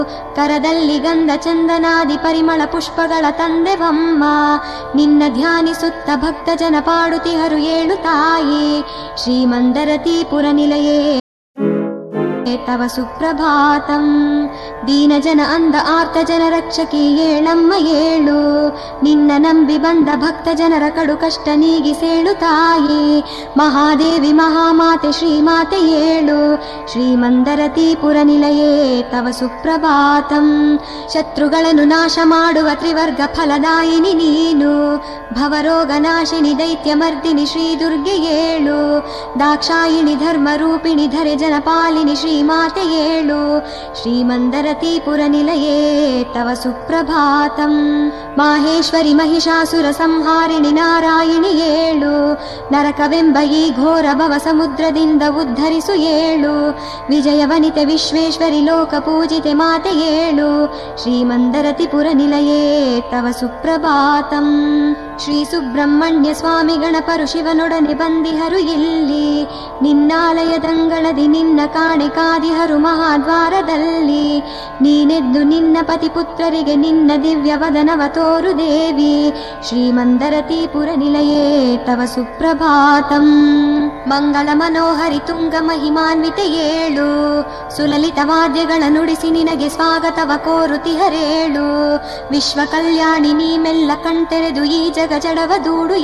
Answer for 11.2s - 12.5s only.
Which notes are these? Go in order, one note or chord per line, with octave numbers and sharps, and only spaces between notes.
E3 G#3 C#4
D#3 G#3 C4 F4 A4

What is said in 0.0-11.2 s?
ಕರದಲ್ಲಿ ಗಂಧ ಚಂದನಾದಿ ಪರಿಮಳ ಪುಷ್ಪಗಳ ತಂದೆವಮ್ಮ ನಿನ್ನ ಧ್ಯಾನಿಸುತ್ತ ಭಕ್ತ ಜನ ಪಾಡುತಿಹರು ಏಳು ತಾಯಿ ಶ್ರೀಮಂದರತೀಪುರ ನಿಲಯೇ